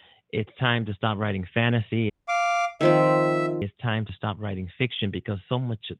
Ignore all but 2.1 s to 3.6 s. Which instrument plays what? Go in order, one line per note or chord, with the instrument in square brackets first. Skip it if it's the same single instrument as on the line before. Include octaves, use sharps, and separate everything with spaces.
[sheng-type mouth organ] F5 D6
[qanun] D#3 F3 C4 [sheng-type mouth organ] E5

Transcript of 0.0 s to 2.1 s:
It's time to stop writing fantasy.